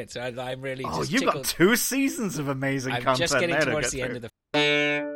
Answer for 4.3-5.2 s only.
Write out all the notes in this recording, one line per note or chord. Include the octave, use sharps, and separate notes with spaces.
D3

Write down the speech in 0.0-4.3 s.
it, so I, I'm really Oh, just you've got two seasons of amazing I'm content. just getting towards get the end of the